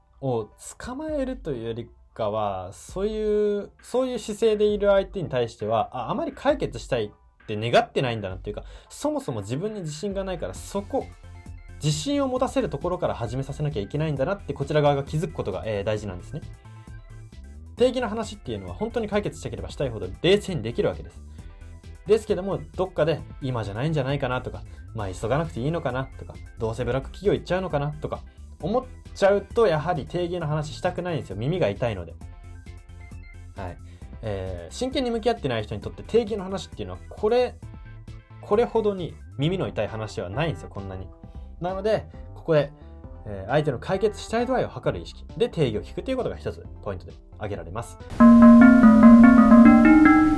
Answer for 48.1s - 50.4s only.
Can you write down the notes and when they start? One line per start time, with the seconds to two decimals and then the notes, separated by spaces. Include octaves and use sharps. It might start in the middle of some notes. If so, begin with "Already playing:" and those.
48.20 A#3
48.42 A#3
48.61 C4
48.83 A3
49.03 A#3
49.24 C4
49.38 A3
49.51 A#3
49.65 D4
49.85 D#4
50.06 D4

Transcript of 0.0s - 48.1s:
を捕まえるというよりかは、そういう、そういう姿勢でいる相手に対しては、あ、あまり解決したいって願ってないんだなっていうか、そもそも自分に自信がないから、そこ、自信を持たせるところから始めさせなきゃいけないんだなってこちら側が気づくことが、えー、大事なんですね。定義の話っていうのは本当に解決したければしたいほど冷静にできるわけです。ですけども、どっかで今じゃないんじゃないかなとか、まあ急がなくていいのかなとか、どうせブラック企業行っちゃうのかなとか、思っちゃうとやはり定義の話したくないんですよ。耳が痛いので。はい。えー、真剣に向き合ってない人にとって定義の話っていうのは、これ、これほどに耳の痛い話はないんですよ、こんなに。なので、ここで、えー、相手の解決したい度合いを測る意識で定義を聞くということが一つポイントで挙げられます。